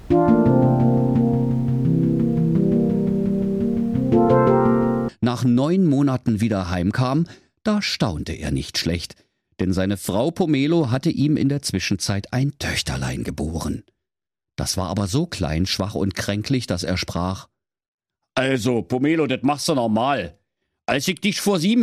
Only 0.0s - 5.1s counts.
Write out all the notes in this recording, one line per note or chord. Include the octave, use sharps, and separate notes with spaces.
E3 D4 F4
A3 A#3 D4
C3 C4
C3
C3 A#3
C3
C3 A#3
C3
C3
C3
E3
A#3
A#3
E3
G3
A#3
G3
G3
G3
G3
A#3
A#3
C3 C4
A#3 F4 A4
C3 A4 C5
A#3 G4 A#4
A#3
A#3